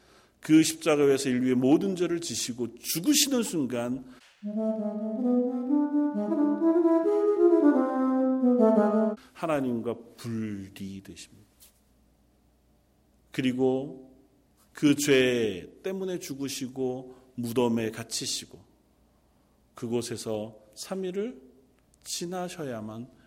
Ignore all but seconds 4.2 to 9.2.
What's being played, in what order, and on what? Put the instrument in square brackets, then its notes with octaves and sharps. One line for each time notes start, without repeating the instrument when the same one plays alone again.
[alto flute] G#3
A3
G#3
A3
C4
B3
C4
D4
D4
G#3
E4
D4
E4
F4
E4
G#4
G#4
F4
E4
D4
C4
B3
A3
G#3
A3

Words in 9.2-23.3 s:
하나님과 분리되십니다. 그리고 그 죄 때문에 죽으시고 무덤에 갇히시고 그곳에서 3일을 지나셔야만